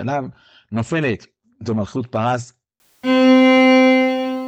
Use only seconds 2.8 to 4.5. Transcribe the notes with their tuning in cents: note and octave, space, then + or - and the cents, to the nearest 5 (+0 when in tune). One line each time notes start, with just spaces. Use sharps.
C4 -15